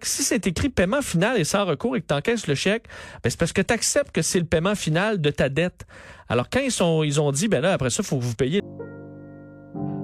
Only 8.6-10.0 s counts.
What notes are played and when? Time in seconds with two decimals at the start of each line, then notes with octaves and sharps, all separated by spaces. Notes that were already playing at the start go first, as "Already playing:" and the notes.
Already playing: G1 G2 F3
8.79 A#4
9.74 A1 G2 D3 G3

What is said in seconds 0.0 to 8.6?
Si c'est écrit paiement final et sans recours et que tu encaisses le chèque, ben c'est parce que tu acceptes que c'est le paiement final de ta dette. Alors quand ils sont ils ont dit ben là après ça faut que vous payiez